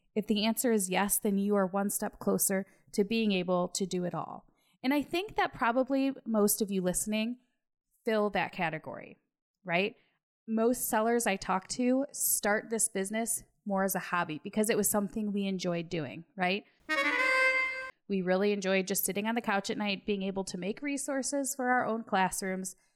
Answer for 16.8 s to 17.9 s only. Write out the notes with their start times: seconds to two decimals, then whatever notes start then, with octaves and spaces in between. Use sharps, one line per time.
16.90 D#4
16.97 C#5
17.04 D4
17.11 B4
17.18 C5